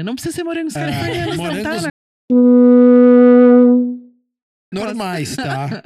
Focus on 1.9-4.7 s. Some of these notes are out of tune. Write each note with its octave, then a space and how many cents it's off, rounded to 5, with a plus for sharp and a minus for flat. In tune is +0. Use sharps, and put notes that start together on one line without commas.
B3 -5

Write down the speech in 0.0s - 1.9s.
Não precisa ser morangos californianos, É, não tá morangos costa.